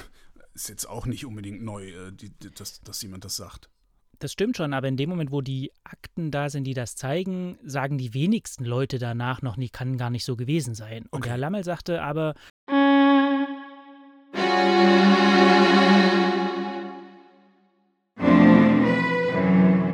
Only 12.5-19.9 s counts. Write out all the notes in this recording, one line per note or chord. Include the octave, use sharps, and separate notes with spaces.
C#4
G3 C#4 F4 F#4 G#4
E2 B2 F3 A3 C4 D4
B4
F#2 C3 E3 F#3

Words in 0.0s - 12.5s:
Ist jetzt auch nicht unbedingt neu, äh, die, die, dass, dass jemand das sagt. Das stimmt schon, aber in dem Moment, wo die Akten da sind, die das zeigen, sagen die wenigsten Leute danach noch, nie kann gar nicht so gewesen sein. Und Okay. der Herr Lammel sagte aber,